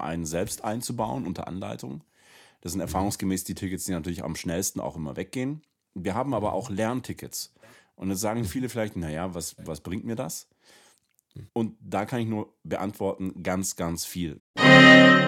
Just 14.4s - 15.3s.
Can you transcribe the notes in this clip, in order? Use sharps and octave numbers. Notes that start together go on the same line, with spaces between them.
D3 F#3 C4 D#5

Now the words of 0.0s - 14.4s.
einen selbst einzubauen unter Anleitung. Das sind erfahrungsgemäß die Tickets, die natürlich am schnellsten auch immer weggehen. Wir haben aber auch Lerntickets. Und jetzt sagen viele vielleicht, naja, was, was bringt mir das? Und da kann ich nur beantworten, ganz, ganz viel.